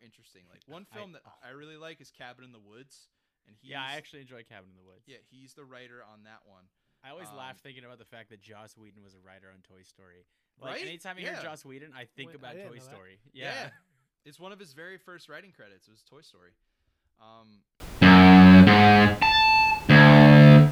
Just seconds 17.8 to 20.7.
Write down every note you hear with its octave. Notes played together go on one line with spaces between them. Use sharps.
F#2
G#2
A5
D2